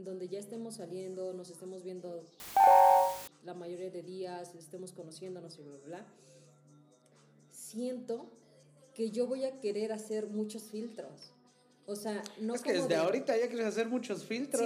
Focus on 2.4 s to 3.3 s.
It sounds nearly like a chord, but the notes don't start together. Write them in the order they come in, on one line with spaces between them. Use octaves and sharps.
G5 A5 F#5 C#5 A#5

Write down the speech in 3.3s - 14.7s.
la mayoría de días, estemos conociéndonos y bla, bla, bla, siento que yo voy a querer hacer muchos filtros. O sea, no es que como desde de- ahorita ya quieres hacer muchos filtros, Sí,